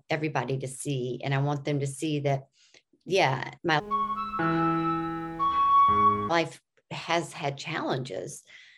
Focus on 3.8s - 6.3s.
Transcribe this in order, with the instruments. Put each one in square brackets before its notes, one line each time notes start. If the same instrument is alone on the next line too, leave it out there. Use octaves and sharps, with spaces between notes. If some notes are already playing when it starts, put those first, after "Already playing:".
Already playing: [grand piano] G#3
[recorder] C#6
E6
[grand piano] E3 [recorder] E6 F#6
[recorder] C#6
[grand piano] G#2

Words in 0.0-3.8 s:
everybody to see. And I want them to see that, yeah, my